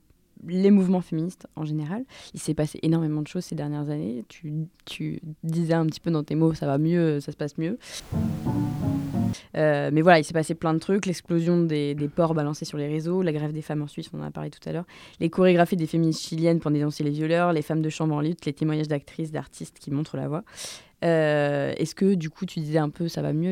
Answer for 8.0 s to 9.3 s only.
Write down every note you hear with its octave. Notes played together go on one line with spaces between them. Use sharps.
G2 D3 D#3 F3 A3
A#2 D3 F#3 B3 D4
G#2 F3 G#3 C#4
A2 F#3 A#3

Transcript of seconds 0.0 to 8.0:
les mouvements féministes en général, il s'est passé énormément de choses ces dernières années. Tu, disais un petit peu dans tes mots, ça va mieux, ça se passe mieux.